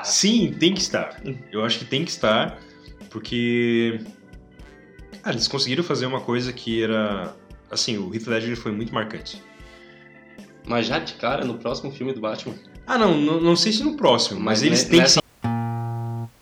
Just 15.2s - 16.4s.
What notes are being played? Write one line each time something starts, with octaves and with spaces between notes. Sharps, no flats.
A#2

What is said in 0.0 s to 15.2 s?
Sim, tem que estar. Eu acho que tem que estar, porque. Ah, eles conseguiram fazer uma coisa que era. Assim, o Heath Ledger foi muito marcante. Mas já de cara no próximo filme do Batman. Ah, não, não, não sei se no próximo, mas, Mas eles têm que se nessa